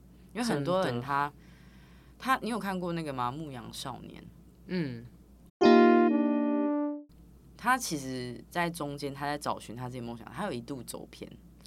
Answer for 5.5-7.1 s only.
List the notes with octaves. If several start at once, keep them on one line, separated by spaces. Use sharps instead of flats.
A#3 D#4 F4 G4
D4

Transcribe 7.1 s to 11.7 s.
他其实，在中间，他在找寻他自己梦想。他有一度走偏。